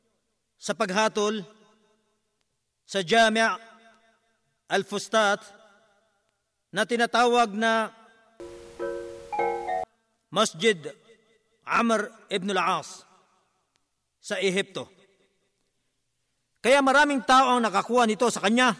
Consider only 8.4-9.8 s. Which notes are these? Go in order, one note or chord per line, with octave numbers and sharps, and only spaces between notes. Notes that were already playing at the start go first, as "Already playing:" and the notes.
Already playing: F4 A#4 C#5
F4 A#4 C#5
G#5
F4 A#4 C#5 F5 G5
E5 F#5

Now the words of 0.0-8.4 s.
sa paghatol sa Jami' Al-Fustat na tinatawag na